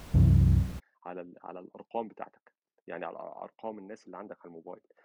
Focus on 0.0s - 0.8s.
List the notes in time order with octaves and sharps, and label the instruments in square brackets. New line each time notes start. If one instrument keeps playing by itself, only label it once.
[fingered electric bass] C2 F#2 C3 E3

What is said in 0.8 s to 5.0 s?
على على الأرقام بتاعتك يعني على أرقام الناس اللي عندك على الموبايل.